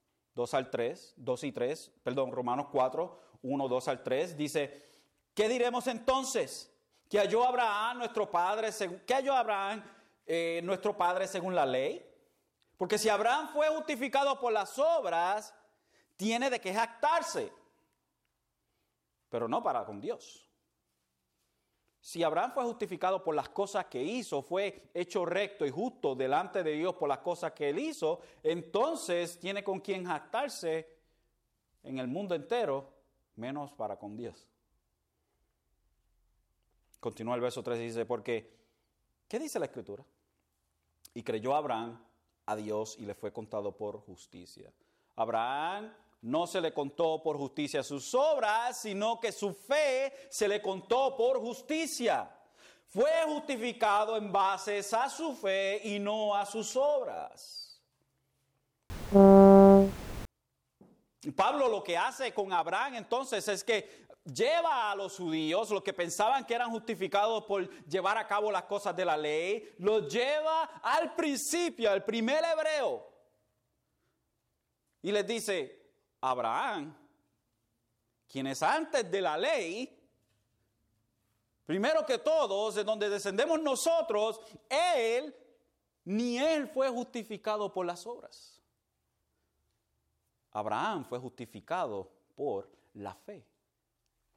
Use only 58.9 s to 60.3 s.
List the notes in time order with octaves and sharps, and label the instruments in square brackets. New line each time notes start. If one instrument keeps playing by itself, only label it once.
[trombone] G3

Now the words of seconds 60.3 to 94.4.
Pablo lo que hace con Abraham entonces es que lleva a los judíos, los que pensaban que eran justificados por llevar a cabo las cosas de la ley, los lleva al principio, al primer hebreo. Y les dice, Abraham, quien es antes de la ley, primero que todos, de donde descendemos nosotros, él, ni él fue justificado por las obras. Abraham fue justificado por la fe.